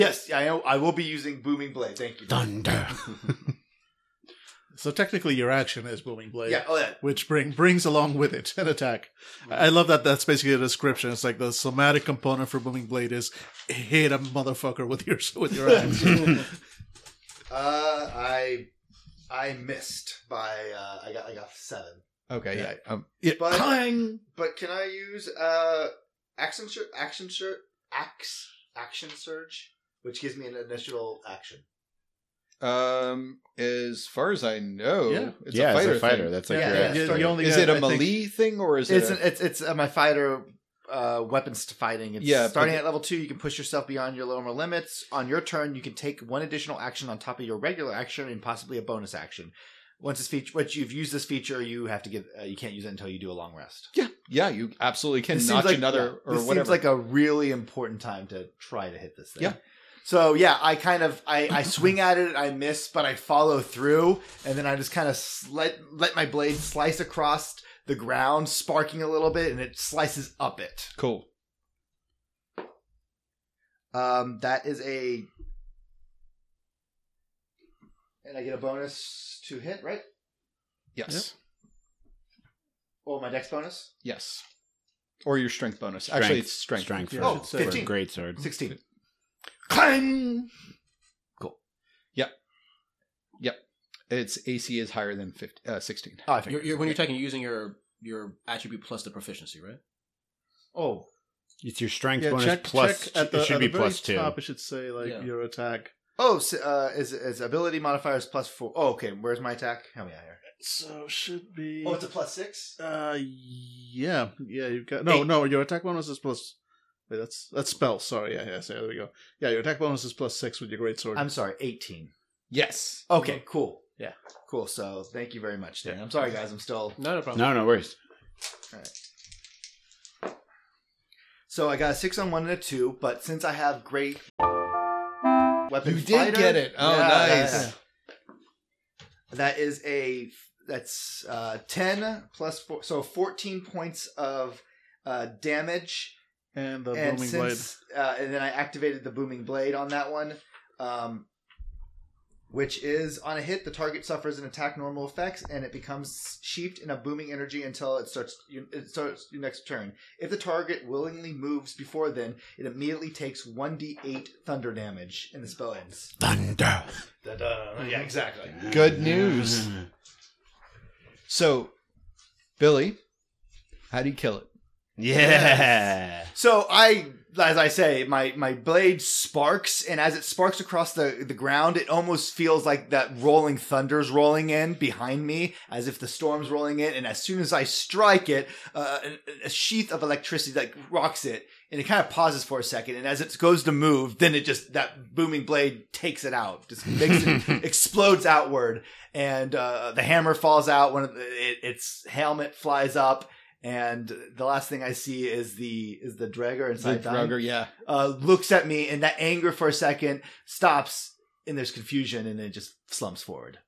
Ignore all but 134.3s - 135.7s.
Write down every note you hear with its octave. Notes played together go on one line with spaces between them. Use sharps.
F2 A5 D6
F4
C4 E4